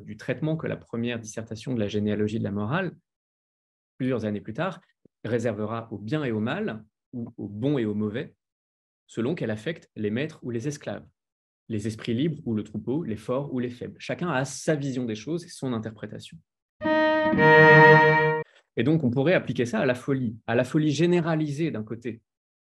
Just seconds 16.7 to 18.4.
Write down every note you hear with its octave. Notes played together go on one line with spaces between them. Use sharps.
D#4
D#3 A#4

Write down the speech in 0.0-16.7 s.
du traitement que la première dissertation de la généalogie de la morale, plusieurs années plus tard, réservera au bien et au mal, ou au bon et au mauvais, selon qu'elle affecte les maîtres ou les esclaves, les esprits libres ou le troupeau, les forts ou les faibles. Chacun a sa vision des choses et son interprétation.